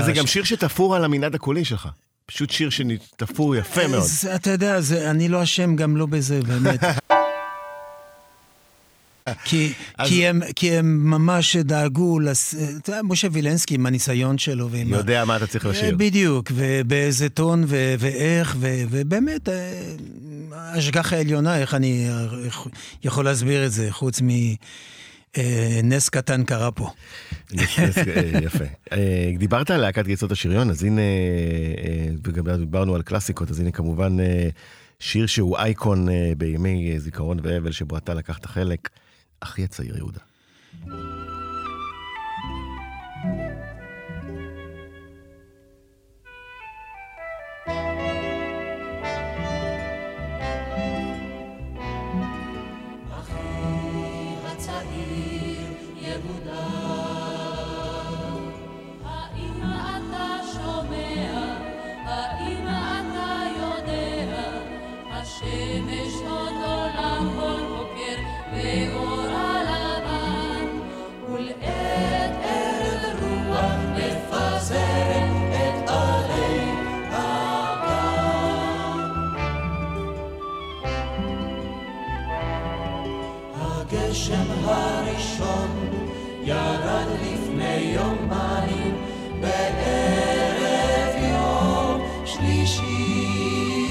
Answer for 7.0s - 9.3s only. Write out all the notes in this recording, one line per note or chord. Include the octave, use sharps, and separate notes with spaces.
D5 F#5 G5 A5 B5